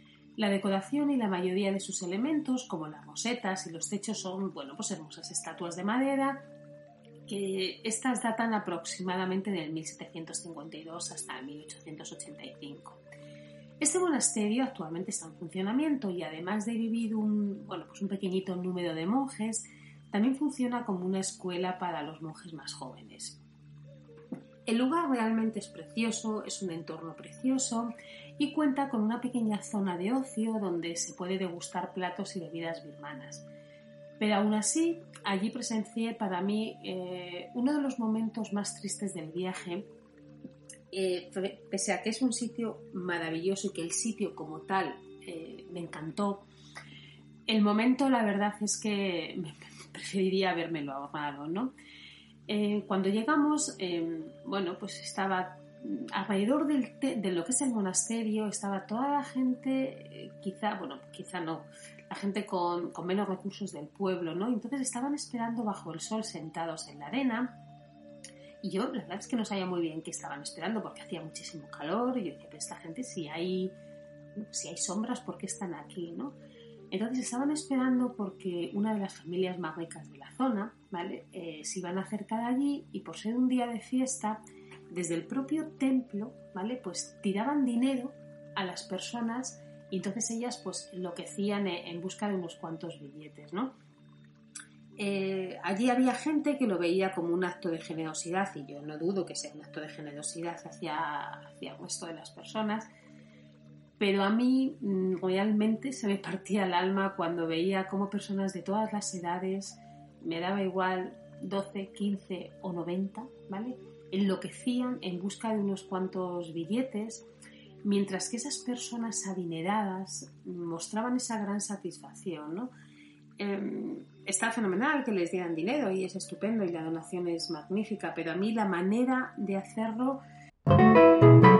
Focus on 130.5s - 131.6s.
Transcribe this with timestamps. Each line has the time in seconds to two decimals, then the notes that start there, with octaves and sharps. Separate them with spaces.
130.67 D2 G2 C5
130.79 A3 F#4
130.95 E4 B4
131.21 B2 E4 G#4
131.42 C2 F#3 A4 B5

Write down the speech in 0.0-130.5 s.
La decoración y la mayoría de sus elementos, como las rosetas y los techos, son bueno, pues hermosas estatuas de madera que estas datan aproximadamente del 1752 hasta el 1885. Este monasterio actualmente está en funcionamiento y además de vivir un, bueno, pues un pequeñito número de monjes, también funciona como una escuela para los monjes más jóvenes. El lugar realmente es precioso, es un entorno precioso y cuenta con una pequeña zona de ocio donde se puede degustar platos y bebidas birmanas. Pero aún así, allí presencié para mí eh, uno de los momentos más tristes del viaje, eh, pese a que es un sitio maravilloso y que el sitio como tal eh, me encantó. El momento, la verdad es que preferiría habérmelo ahorrado, ¿no? Eh, cuando llegamos, em, bueno, pues estaba alrededor de lo que es el monasterio, estaba toda la gente, eh, quizá, bueno, quizá no, la gente con, menos recursos del pueblo, ¿no? Entonces estaban esperando bajo el sol sentados en la arena. Y yo, la verdad es que no sabía muy bien qué estaban esperando porque hacía muchísimo calor. Y yo decía, pero esta gente, si hay, si hay sombras, ¿por qué están aquí, no? Entonces estaban esperando porque una de las familias más ricas de la zona, ¿vale? Eh, se iban a acercar allí y por ser un día de fiesta, desde el propio templo, ¿vale? Pues tiraban dinero a las personas y entonces ellas pues enloquecían en busca de unos cuantos billetes, ¿no? Eh, allí había gente que lo veía como un acto de generosidad y yo no dudo que sea un acto de generosidad hacia, hacia el resto de las personas, pero a mí mm, realmente se me partía el alma cuando veía cómo personas de todas las edades, me daba igual 12, 15 o 90, ¿vale? Enloquecían en busca de unos cuantos billetes, mientras que esas personas adineradas mostraban esa gran satisfacción, ¿no? Em, está fenomenal que les dieran dinero y es estupendo y la donación es magnífica, pero a mí la manera de hacerlo,